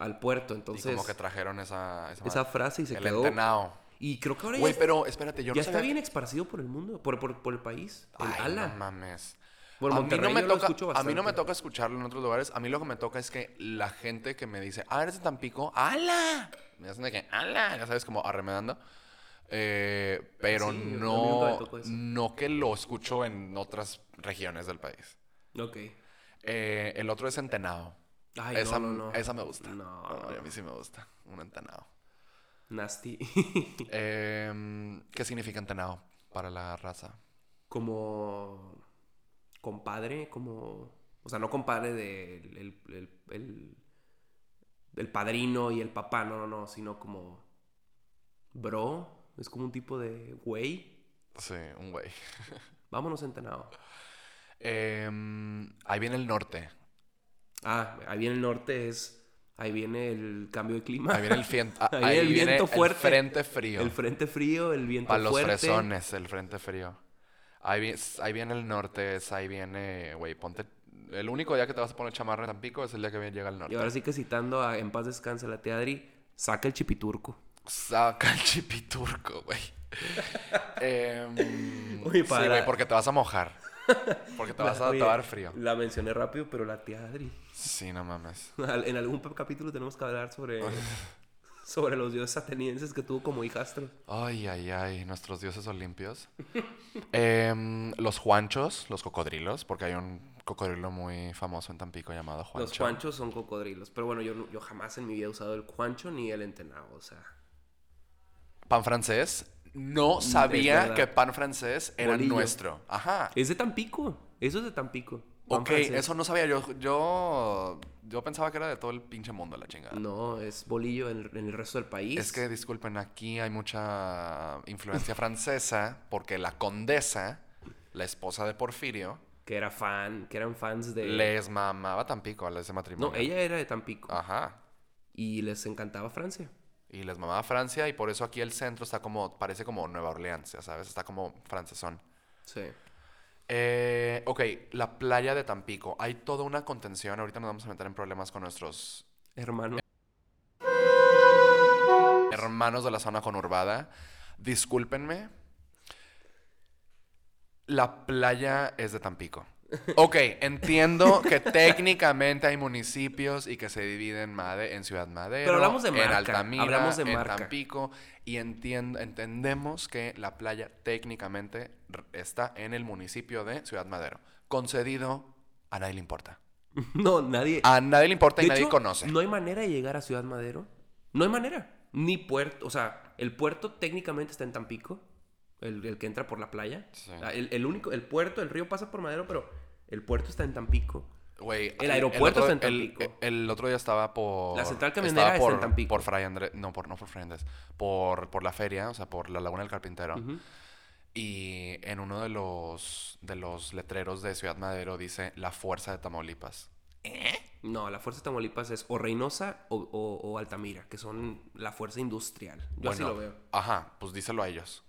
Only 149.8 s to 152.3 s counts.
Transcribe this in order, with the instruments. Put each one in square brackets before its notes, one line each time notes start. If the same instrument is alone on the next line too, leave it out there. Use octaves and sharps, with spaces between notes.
[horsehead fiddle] B4 [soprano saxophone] C5
[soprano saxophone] F#4